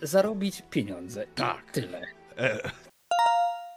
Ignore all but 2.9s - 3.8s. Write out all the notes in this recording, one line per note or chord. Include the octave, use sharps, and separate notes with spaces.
F5
A#5
F5